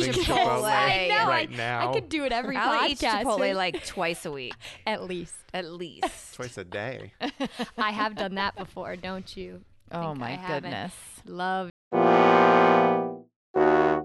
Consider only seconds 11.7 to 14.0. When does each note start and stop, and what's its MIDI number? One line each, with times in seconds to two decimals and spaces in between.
11.94 13.21 46
11.94 13.21 53
11.94 13.21 59
11.94 13.21 64
11.94 13.21 67
13.55 13.97 39
13.55 13.97 66